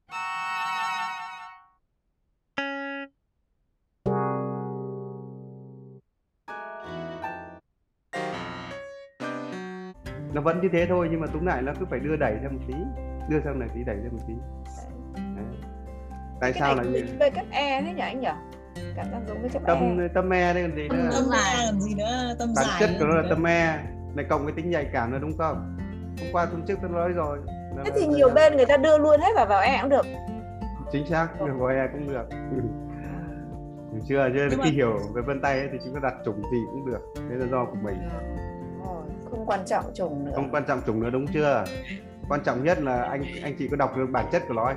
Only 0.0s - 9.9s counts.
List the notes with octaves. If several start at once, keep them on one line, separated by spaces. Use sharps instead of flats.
F#5 G5 A#5 C#6 E6 F#6
C#4
C3 G3 F#4 G#4 A#4
F#3 G#3 A3 G#5 A#5 D6 F#6
E2 E3 C#4 D#4 E4 F#4
F2 G5 A5
D#3 F#3 G4 C5 F5 A#6
B1 F2
C#5
C3 B3 D4 D#5 D6 G6
F#3